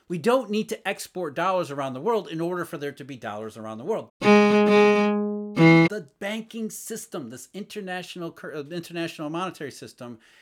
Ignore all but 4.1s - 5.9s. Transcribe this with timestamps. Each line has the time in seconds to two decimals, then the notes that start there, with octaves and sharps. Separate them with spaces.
4.23 G#3
4.68 G#3
5.57 E3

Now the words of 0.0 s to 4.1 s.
We don't need to export dollars around the world in order for there to be dollars around the world.